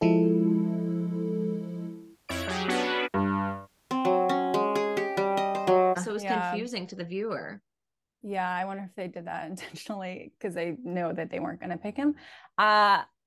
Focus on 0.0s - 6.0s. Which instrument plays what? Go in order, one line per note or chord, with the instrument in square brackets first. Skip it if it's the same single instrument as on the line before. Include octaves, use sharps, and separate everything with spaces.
[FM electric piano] F3 G#3 E4 A4
[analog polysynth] F2 E4 C#5 D7
F#3 G4 G#4
B3 C#4 D4 F#4 B4
[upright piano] G2
[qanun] C4
F#3
C#4
G#3
G#4
G4
G3
D#5
C5
F#3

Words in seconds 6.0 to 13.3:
So it was Yeah. confusing to the viewer. Yeah, I wonder if they did that intentionally because they know that they weren't going to pick him. Uh